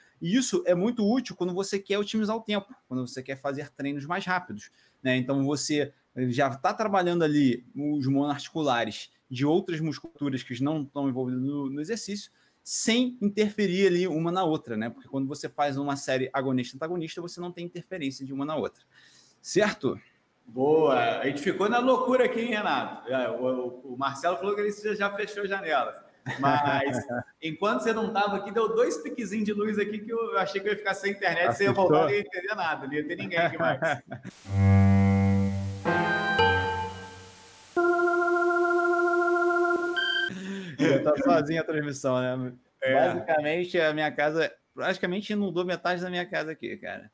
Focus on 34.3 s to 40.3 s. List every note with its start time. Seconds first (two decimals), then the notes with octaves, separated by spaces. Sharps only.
34.49 G2
35.85 E3 F3 G#3 G5
36.39 F#2 A#4 A5
37.77 F4
39.97 G6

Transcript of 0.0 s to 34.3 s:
E isso é muito útil quando você quer otimizar o tempo, quando você quer fazer treinos mais rápidos. Né? Então você já está trabalhando ali os monoarticulares de outras musculaturas que não estão envolvidas no, no exercício, sem interferir ali uma na outra, né? Porque quando você faz uma série agonista-antagonista, você não tem interferência de uma na outra. Certo? Boa! A gente ficou na loucura aqui, hein, Renato? É, o, Marcelo falou que ele já fechou janelas. Mas enquanto você não estava aqui, deu dois piquezinhos de luz aqui que eu achei que eu ia ficar sem internet, Assistou. você ia voltar e ia entender nada, não ia ter ninguém aqui mais.